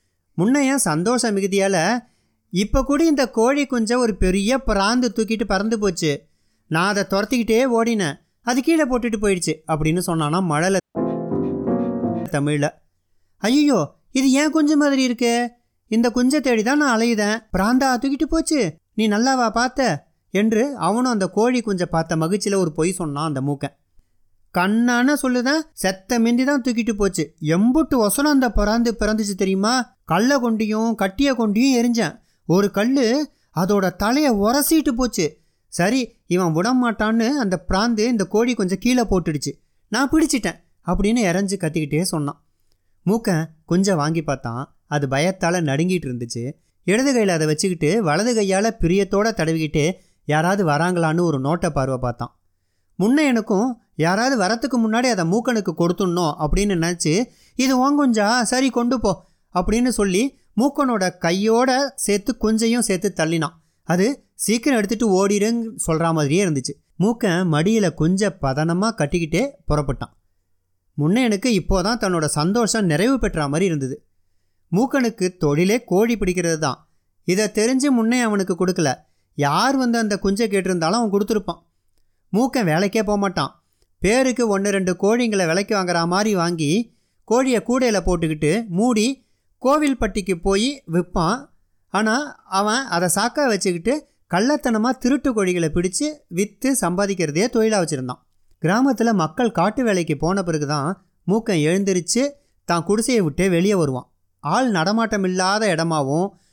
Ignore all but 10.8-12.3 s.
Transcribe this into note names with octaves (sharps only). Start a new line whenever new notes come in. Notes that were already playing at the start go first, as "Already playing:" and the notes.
C3 E3 A3 C4 F4
F2 D3 G3 B3
B2 F#3 A#3 C#4
A2 F3 A#3